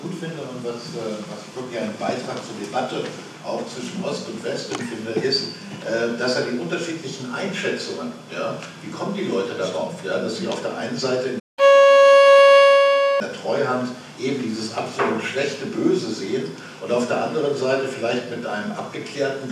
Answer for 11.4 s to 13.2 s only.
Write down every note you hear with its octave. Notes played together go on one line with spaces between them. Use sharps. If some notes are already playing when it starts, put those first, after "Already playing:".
C#5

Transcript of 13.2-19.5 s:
der Treuhand eben dieses absolut schlechte Böse sehen und auf der anderen Seite vielleicht mit einem abgeklärten